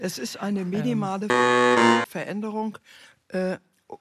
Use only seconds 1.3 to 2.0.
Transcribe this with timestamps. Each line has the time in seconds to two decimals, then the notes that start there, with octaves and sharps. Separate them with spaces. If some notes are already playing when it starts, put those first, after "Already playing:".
Already playing: B2
1.76 A#2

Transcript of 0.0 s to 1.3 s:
Es ist eine minimale ähm.